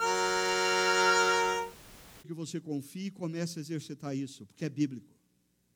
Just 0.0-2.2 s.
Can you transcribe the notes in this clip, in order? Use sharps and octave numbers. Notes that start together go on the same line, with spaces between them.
F#3 A#4 F6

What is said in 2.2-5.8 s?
que você confie e comece a exercitar isso, porque é bíblico.